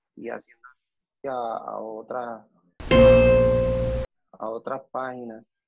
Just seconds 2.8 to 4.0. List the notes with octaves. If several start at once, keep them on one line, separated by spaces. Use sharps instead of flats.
A#1 B2 C5